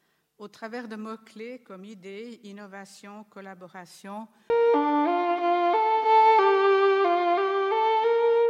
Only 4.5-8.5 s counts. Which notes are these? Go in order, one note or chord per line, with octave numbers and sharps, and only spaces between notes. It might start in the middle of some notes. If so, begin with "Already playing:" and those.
Already playing: A#4
D4
F4
F4
A4
A4
G4
F4
G4
A4
A#4